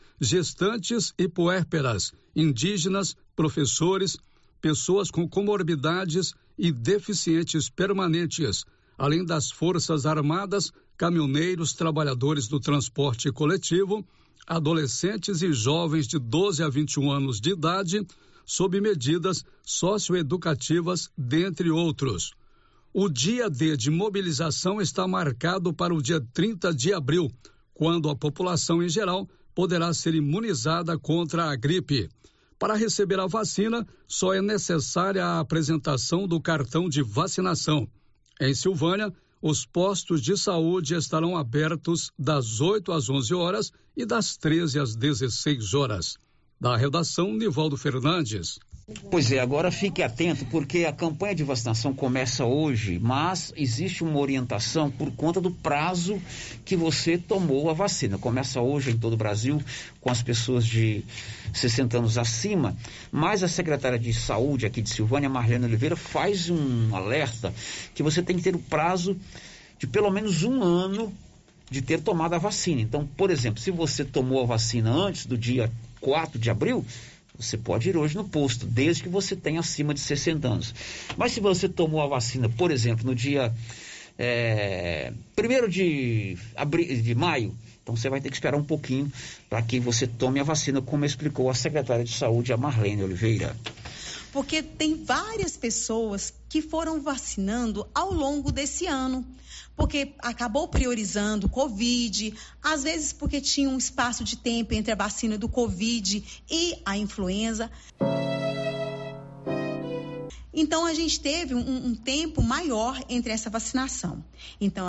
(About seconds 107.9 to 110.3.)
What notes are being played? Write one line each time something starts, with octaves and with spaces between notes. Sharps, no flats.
C#3 F3 A#3 C#4 E5
D3 G3 C4 E4 D#5
B4